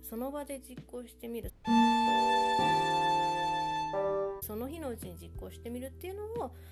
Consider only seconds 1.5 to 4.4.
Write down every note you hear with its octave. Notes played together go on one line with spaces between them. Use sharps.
A#3 A5
G2
D#3 F3 C#4 G4
G3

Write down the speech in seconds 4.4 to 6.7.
その日のうちに実行してみるっていうのを